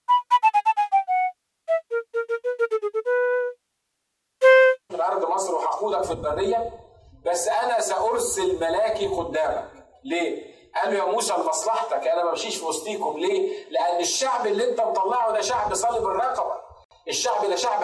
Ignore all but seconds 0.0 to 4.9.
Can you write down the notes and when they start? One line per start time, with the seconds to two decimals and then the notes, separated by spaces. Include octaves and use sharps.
0.09 B5
0.31 B5
0.43 A5
0.54 G#5
0.66 A5
0.77 G#5
0.92 G5
1.08 F#5
1.68 E5
1.91 A#4
2.14 A#4
2.29 A#4
2.44 B4
2.59 A#4
2.71 A4
2.82 G#4
2.94 A4
3.05 B4
4.42 C5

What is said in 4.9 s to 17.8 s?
من أرض مصر وهقودك في البرية بس أنا سأرسل ملاكي قدامك. ليه؟ قال له يا موسى لمصلحتك أنا ما بمشيش في وسطيكم. ليه؟ لأن الشعب اللي أنت مطلعه ده شعب صلب الرقبة. الشعب ده شعب